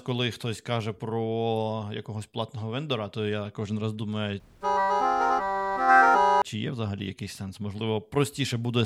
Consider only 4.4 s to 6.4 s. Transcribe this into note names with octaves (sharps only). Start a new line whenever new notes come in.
G3 G#4
G4
G#4
C4 F4
A#4
G#4
G3 G4
C4 F4
C5
A#4
G3 G#4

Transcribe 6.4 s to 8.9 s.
чи є взагалі якийсь сенс. Можливо, простіше буде